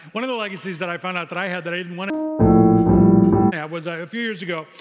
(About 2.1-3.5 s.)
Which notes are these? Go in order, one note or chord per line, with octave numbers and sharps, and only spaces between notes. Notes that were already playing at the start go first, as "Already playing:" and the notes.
Already playing: D#4
A#1 A2 A3
A#1 A2 G3
A2 G3